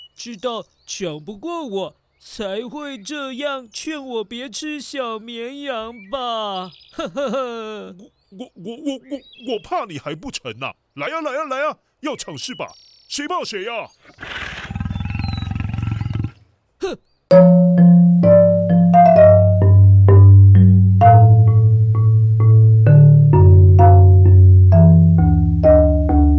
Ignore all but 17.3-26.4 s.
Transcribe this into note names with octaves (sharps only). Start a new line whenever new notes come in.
F3 C#5
F3
G#2 D5
F3
F5
E5
G2 D#5
G2
G2
F#3
A2 F5
A2
A2
A2
D3
F#2
F#2 F5
F#2
E3 E5
D2
D2 D#5
D2